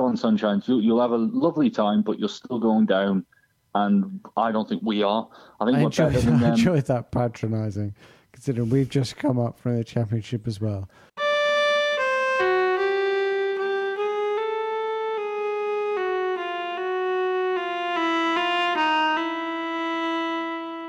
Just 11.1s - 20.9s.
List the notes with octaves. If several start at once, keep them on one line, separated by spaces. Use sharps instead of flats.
D5
C5
F#4
G4
G4
G#4
A4
G#4
F#4
F4
F#4
F4
E4
F4
D#4
E4